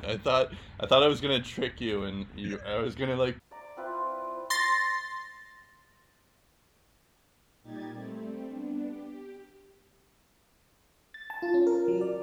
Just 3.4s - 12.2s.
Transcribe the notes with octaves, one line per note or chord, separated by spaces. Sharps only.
D5 A#5
C4 E4 F4 B4
C6 A6 A#6
A#2 G3 D#4 G4 G#6 A6
G3 A3 C4
B3 D4
G4
A6
A5
F4
C#4
A#4
F#3
D5